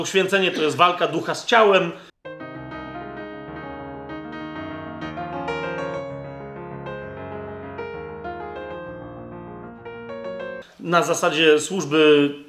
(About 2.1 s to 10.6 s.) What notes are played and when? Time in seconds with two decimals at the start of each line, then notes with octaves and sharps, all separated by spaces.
2.25 D#3 C5
2.40 C3 D#4
2.55 C2 D#4
2.71 C2 D#4
2.86 C3
2.94 F4
3.01 G#3
3.17 G#3 D#4
3.32 C#3
3.48 D#2
3.56 D#4
3.63 D#2 C#4
3.79 C#3
3.94 G#3
4.09 D#3 D#4
4.25 A#3
4.32 D#4
4.40 D#3
4.55 F#2 D#4
4.71 D#3
4.86 A#3
5.01 D#2 D#4
5.17 F3 F4
5.32 F3 C#4
5.48 D#2 A#4
5.63 F3 C5
5.78 C#3 C#5
5.94 C#3 C#5
6.10 C#2
6.24 C#3
6.40 G#3
6.56 F3
6.71 C#2
6.86 G#3 C5
7.01 F#2
7.17 F#2
7.32 G#3
7.48 G#3
7.63 C#3
7.78 G#3 A#4
7.94 D#2
8.09 G#3
8.24 D#2 F4
8.40 G#3 G#4
8.55 D#3 C5
8.70 F3 C5
8.86 A#1
9.01 A#1
9.17 A#2
9.32 F3
9.47 G#3
9.63 A#3
9.78 A#2
9.85 A#4
9.94 A#2
10.09 A#2 C#5
10.24 F#3 C#5
10.40 F#3 C5